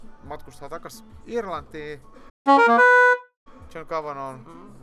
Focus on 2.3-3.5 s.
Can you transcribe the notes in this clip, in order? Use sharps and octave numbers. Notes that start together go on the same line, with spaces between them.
C#4
A#4
A#3
B4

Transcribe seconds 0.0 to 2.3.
matkustaa takaisin Irlantiin